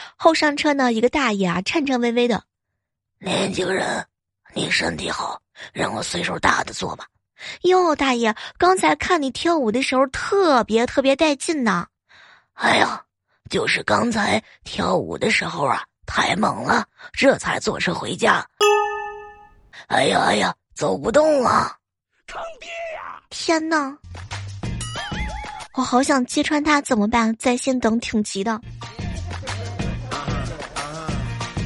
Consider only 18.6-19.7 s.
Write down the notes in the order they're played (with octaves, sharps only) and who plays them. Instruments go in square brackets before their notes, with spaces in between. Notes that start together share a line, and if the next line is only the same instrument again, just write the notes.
[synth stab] G#4 A5